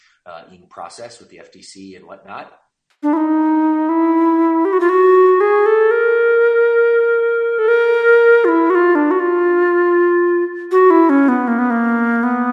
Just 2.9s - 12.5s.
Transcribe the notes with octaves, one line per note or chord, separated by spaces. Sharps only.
D4
E4
D#4
E4
G4
F#4
F4
F#4
G#4
A4
A#4
A4
A#4
F4
E4
F#4
F4
D4
F#4
F4
F#4
E4
C#4
B3
A#3
B3
A#3
B3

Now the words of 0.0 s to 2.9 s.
uh, process with the FTC and whatnot.